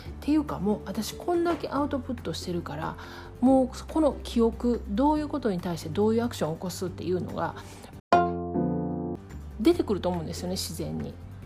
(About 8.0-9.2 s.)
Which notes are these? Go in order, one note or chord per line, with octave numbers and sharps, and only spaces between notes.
F2 F4
D3 F3 B3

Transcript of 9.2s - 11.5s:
出てくると思うんですよね自然に。